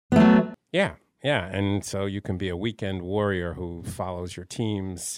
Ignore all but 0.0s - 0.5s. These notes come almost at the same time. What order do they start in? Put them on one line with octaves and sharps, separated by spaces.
B3 A3 F#3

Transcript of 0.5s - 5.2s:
Yeah, yeah, and so you can be a weekend warrior who follows your teams